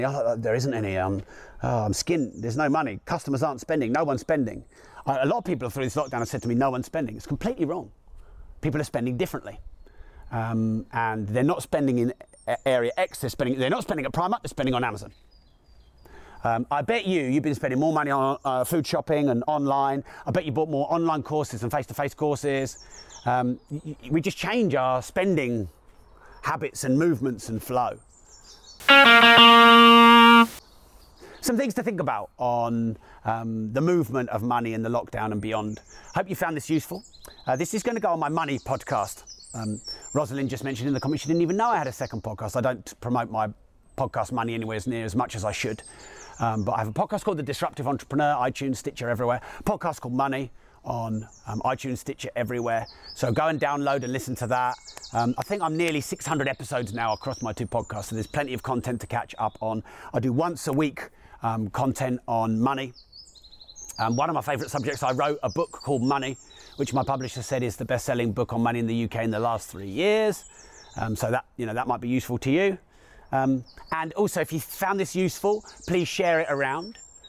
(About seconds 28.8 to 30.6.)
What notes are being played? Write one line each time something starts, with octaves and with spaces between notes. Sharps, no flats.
C#4
A#3
A#3
A#3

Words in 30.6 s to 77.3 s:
Some things to think about on um, the movement of money in the lockdown and beyond. Hope you found this useful. Uh, this is going to go on my money podcast. Um, Rosalind just mentioned in the comments she didn't even know I had a second podcast. I don't promote my podcast money anywhere as near as much as I should. Um, but I have a podcast called The Disruptive Entrepreneur, iTunes, Stitcher, everywhere. Podcast called Money on um, iTunes, Stitcher, everywhere. So go and download and listen to that. Um, I think I'm nearly 600 episodes now across my two podcasts, so there's plenty of content to catch up on. I do once a week um, content on money. Um, one of my favourite subjects, I wrote a book called Money which my publisher said is the best-selling book on money in the UK in the last three years. Um, so that you know that might be useful to you. Um, and also, if you found this useful, please share it around.